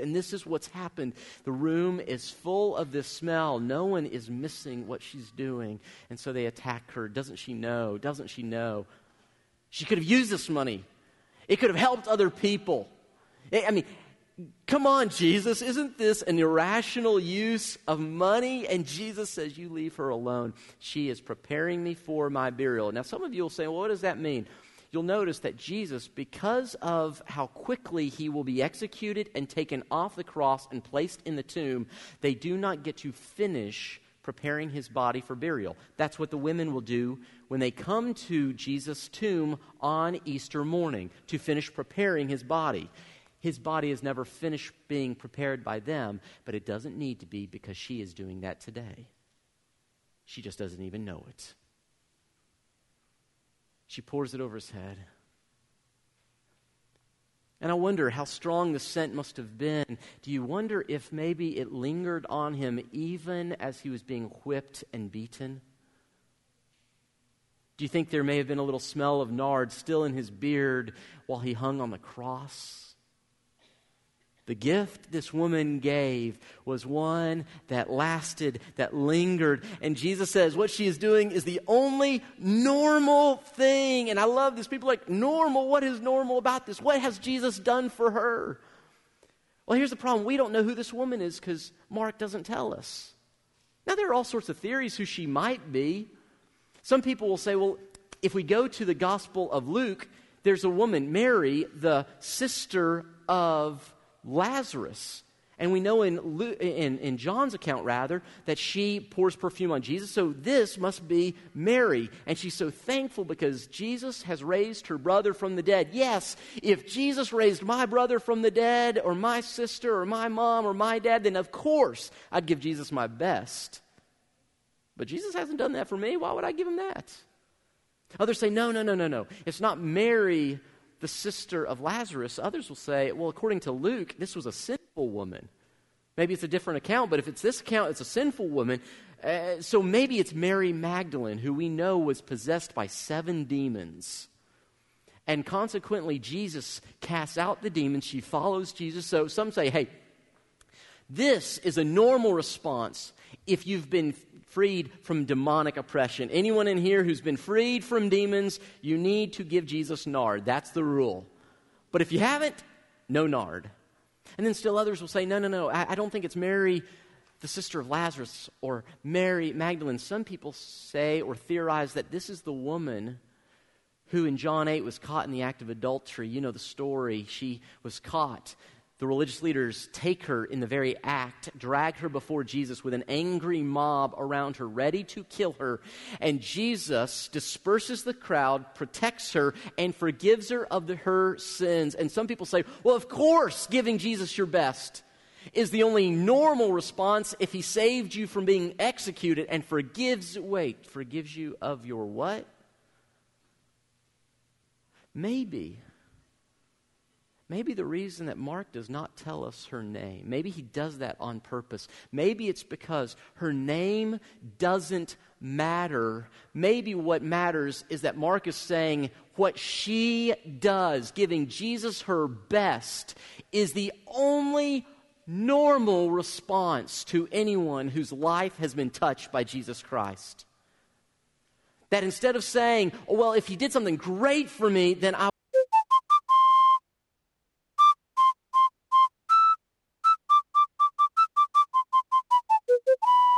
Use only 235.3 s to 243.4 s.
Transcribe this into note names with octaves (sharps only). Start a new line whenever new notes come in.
C5
A5
C6
D6
C6
D6
C6
C6
C6
E6
E6
D6
D6
D6
D6
E6
D6
D6
C6
C6
C6
B5
A5
B4
C5
A5
B5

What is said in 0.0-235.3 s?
And this is what's happened. The room is full of this smell. No one is missing what she's doing. And so they attack her. Doesn't she know? Doesn't she know? She could have used this money, it could have helped other people. I mean, Come on, Jesus, isn't this an irrational use of money? And Jesus says, You leave her alone. She is preparing me for my burial. Now, some of you will say, Well, what does that mean? You'll notice that Jesus, because of how quickly he will be executed and taken off the cross and placed in the tomb, they do not get to finish preparing his body for burial. That's what the women will do when they come to Jesus' tomb on Easter morning to finish preparing his body. His body is never finished being prepared by them, but it doesn't need to be because she is doing that today. She just doesn't even know it. She pours it over his head. And I wonder how strong the scent must have been. Do you wonder if maybe it lingered on him even as he was being whipped and beaten? Do you think there may have been a little smell of nard still in his beard while he hung on the cross? The gift this woman gave was one that lasted, that lingered. And Jesus says what she is doing is the only normal thing. And I love this. People like, normal? What is normal about this? What has Jesus done for her? Well, here's the problem. We don't know who this woman is because Mark doesn't tell us. Now, there are all sorts of theories who she might be. Some people will say, well, if we go to the Gospel of Luke, there's a woman, Mary, the sister of Lazarus. And we know in, in, in, John's account, rather, that she pours perfume on Jesus. So this must be Mary. And she's so thankful because Jesus has raised her brother from the dead. Yes, if Jesus raised my brother from the dead, or my sister, or my mom, or my dad, then of course I'd give Jesus my best. But Jesus hasn't done that for me. Why would I give him that? Others say, no, no, no, no, no. It's not Mary the sister of Lazarus. Others will say, well, according to Luke, this was a sinful woman. Maybe it's a different account, but if it's this account, it's a sinful woman. Uh, so maybe it's Mary Magdalene, who we know was possessed by seven demons. And consequently, Jesus casts out the demons. She follows Jesus. So some say, hey, this is a normal response if you've been freed from demonic oppression. Anyone in here who's been freed from demons, you need to give Jesus nard. That's the rule. But if you haven't, no nard. And then still others will say, no, no, no, I, I don't think it's Mary, the sister of Lazarus, or Mary Magdalene. Some people say or theorize that this is the woman who in John 8 was caught in the act of adultery. You know the story. She was caught the religious leaders take her in the very act, drag her before Jesus with an angry mob around her, ready to kill her. And Jesus disperses the crowd, protects her, and forgives her of the, her sins. And some people say, well, of course, giving Jesus your best is the only normal response if he saved you from being executed and forgives, wait, forgives you of your what? Maybe Maybe the reason that Mark does not tell us her name, maybe he does that on purpose. Maybe it's because her name doesn't matter. Maybe what matters is that Mark is saying what she does, giving Jesus her best, is the only normal response to anyone whose life has been touched by Jesus Christ. That instead of saying, oh, well, if he did something great for me, then I